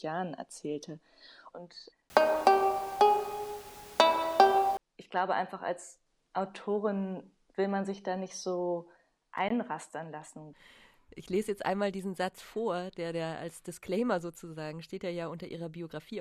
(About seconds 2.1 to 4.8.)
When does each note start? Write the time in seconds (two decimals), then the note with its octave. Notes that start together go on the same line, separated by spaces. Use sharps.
2.17 D#4
2.47 G4
3.01 G#4
4.00 E4
4.40 G4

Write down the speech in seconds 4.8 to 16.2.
ich glaube einfach als Autorin will man sich da nicht so einrastern lassen. Ich lese jetzt einmal diesen Satz vor, der, der als Disclaimer sozusagen steht er ja unter Ihrer Biografie